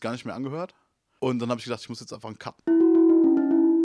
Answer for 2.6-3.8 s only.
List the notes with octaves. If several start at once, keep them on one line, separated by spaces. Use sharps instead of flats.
E4
F#4
E4
D#4
C#4
D#4
E4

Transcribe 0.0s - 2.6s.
gar nicht mehr angehört. Und dann habe ich gedacht, ich muss jetzt einfach einen Cut